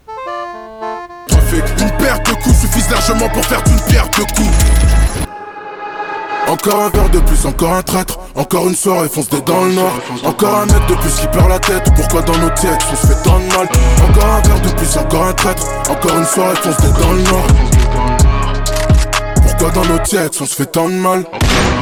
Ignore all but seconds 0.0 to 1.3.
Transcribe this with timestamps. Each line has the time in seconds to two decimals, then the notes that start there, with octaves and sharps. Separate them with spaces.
0.08 A4
0.17 C5
0.26 F4 D5
0.54 A3
0.81 F4 A4
1.09 F4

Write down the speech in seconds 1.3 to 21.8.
trafic. Une perte de coups suffisent largement pour faire d'une pierre de coups. Encore un verre de plus, encore un traître. Encore une soirée foncée dans le nord. Encore un mec de plus qui perd la tête. Pourquoi dans nos têtes on se fait tant de mal? Encore un verre de plus, encore un traître. Encore une soirée foncée dans le nord. Pourquoi dans nos têtes on se fait tant de mal?